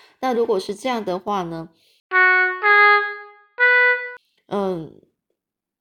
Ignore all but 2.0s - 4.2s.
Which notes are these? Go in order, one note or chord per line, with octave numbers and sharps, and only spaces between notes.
F#4
G#4
B4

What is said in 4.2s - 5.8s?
嗯，